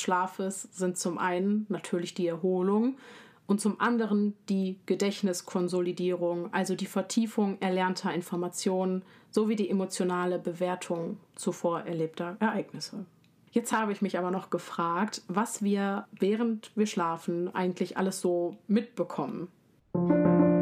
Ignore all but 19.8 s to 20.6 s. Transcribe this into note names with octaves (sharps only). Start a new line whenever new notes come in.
F3
D4
F3
D4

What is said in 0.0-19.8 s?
Schlafes sind zum einen natürlich die Erholung und zum anderen die Gedächtniskonsolidierung, also die Vertiefung erlernter Informationen sowie die emotionale Bewertung zuvor erlebter Ereignisse. Jetzt habe ich mich aber noch gefragt, was wir während wir schlafen eigentlich alles so mitbekommen.